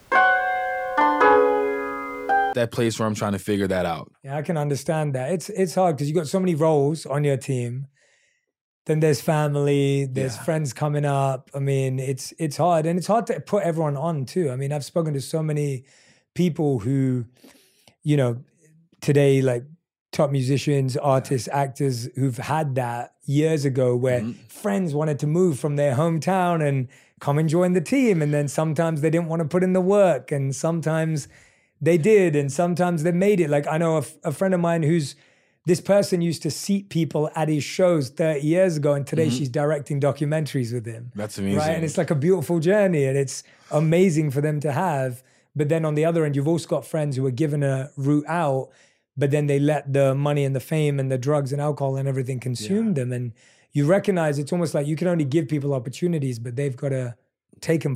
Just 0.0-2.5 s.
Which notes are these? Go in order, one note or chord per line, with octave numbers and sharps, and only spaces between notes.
C5 C#5 F#5
D4 C6
C#4 G#4 B4
G5